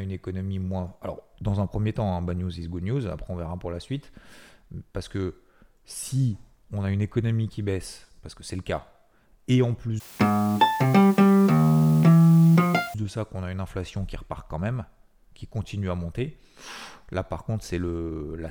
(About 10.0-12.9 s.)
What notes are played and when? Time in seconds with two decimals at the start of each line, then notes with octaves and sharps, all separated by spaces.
10.21 G#2
10.61 A5
10.80 C3
10.94 G3
11.18 G3
11.48 D#2
12.05 E3
12.57 F3
12.75 F5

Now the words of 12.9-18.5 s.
de ça qu'on a une inflation qui repart quand même, qui continue à monter. Là par contre c'est la